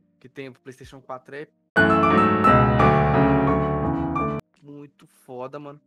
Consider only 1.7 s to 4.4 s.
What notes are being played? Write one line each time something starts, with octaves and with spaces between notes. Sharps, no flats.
F#2 E3 A3 F#6
E6
D6
G#2 F#3 A3
E6
C#2 B2 G#3 E6
D2 D3 F#3 A3 D6
D2 C#3 F#3 A3
D2 D3 F#3 A3 C#6
E2 C#3 E3
D3 A3 D6